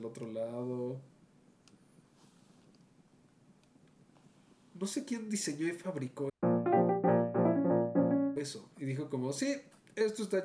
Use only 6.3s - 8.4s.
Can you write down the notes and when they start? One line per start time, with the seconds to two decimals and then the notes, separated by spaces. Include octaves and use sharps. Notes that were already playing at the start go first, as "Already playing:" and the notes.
6.43 A#2 F3
6.66 F4
6.72 A#2 F3 G4
6.89 G4
7.04 F3 G4
7.08 A#2
7.34 A#2 G4
7.38 F3
7.45 E4
7.55 C#4
7.64 F3
7.70 A#2
7.95 A#2 F3 C#4
8.11 C#4